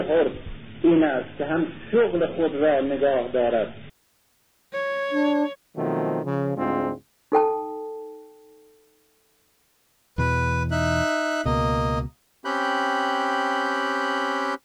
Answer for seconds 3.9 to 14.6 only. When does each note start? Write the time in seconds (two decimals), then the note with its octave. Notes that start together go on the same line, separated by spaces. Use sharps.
4.73 C#5
5.12 D4
5.77 B2 D#3 F3 F#3 A3 C4
6.24 C#3 F3
6.57 D2 G#2 G#3 C4 D4 F4
7.32 D#4 A4 G5 A5
10.18 E2 B2 E3 B4
10.71 D#4 E5 F#6
11.45 C#2 B2 A#3 D#5
12.45 C4 C#4 G4 B5 F#6 G6